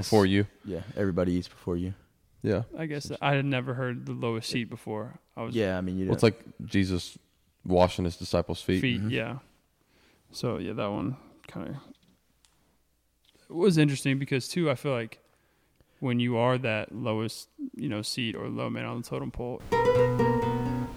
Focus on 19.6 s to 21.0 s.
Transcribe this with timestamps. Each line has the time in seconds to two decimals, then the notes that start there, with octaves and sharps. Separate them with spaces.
19.72 B2 A#4
19.85 B4
19.95 B2 A#4
20.19 A#3 A#4
20.42 B2
20.66 C#4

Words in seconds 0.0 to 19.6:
before you. yeah. Everybody eats before you. Yeah. I guess I had never heard the lowest seat before. I was Yeah, I mean you. Well, it's like Jesus washing his disciples' feet. feet. Mhm. Yeah. So yeah, that one kind of was interesting because too. I feel like when you are that lowest, you know, seat or low man on the totem pole,